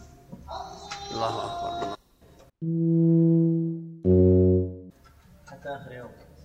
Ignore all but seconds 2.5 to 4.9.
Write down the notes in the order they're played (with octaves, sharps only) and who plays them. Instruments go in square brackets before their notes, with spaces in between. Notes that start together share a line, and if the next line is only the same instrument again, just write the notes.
[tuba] E3
F#2